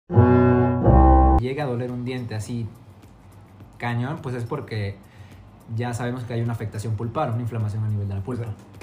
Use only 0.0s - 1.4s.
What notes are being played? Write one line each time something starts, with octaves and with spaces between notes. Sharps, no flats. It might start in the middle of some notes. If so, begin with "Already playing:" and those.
F#2 B2
C2